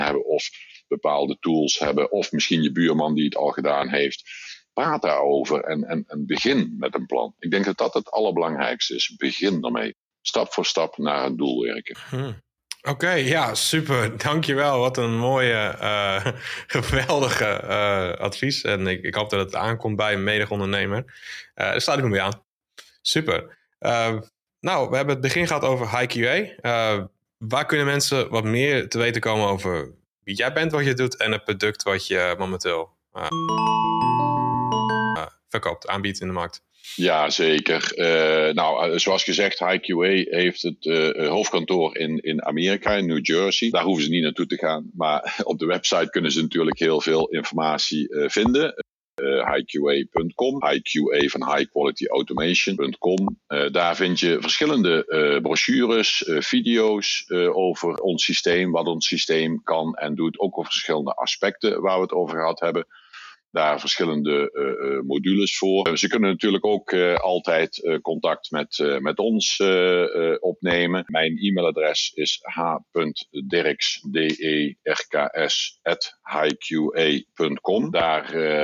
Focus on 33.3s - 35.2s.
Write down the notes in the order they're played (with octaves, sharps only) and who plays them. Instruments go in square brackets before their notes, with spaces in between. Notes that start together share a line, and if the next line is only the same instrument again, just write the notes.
[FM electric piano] E3 [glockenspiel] C#6
[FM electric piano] A3 [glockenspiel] B5
[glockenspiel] A5
[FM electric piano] A3 [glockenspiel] B5
[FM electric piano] E3
[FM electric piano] B2 [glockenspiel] A5
[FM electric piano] D4
B2
B2
[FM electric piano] A3 [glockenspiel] B5
[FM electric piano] A3 [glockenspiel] G6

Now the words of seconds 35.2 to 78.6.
verkoopt, aanbiedt in de markt. Ja, zeker. Uh, nou, eh, zoals gezegd, HiQA heeft het hoofdkantoor in, in Amerika, in New Jersey. Daar hoeven ze niet naartoe te gaan. Maar op de website kunnen ze natuurlijk heel veel informatie vinden. hiqa.com, HiQA van High Quality Automation.com. daar vind je verschillende brochures, video's over ons systeem, wat ons systeem kan en doet. Ook over verschillende aspecten waar we het over gehad hebben daar verschillende uh, modules voor. Ze kunnen natuurlijk ook uh, altijd contact met, met ons opnemen. Mijn e-mailadres is h.dirks.com. Daar